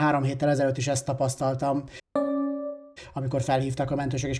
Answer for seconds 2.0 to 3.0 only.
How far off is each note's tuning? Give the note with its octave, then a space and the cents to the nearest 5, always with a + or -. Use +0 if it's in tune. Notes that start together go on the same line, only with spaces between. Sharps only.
C#4 +0 D5 -5